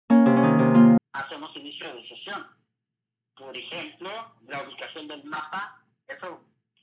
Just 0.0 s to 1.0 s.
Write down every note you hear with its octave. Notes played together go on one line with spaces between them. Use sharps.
A#3 C#4
C3
C#4
D#3 D#4
C3
A#3 F4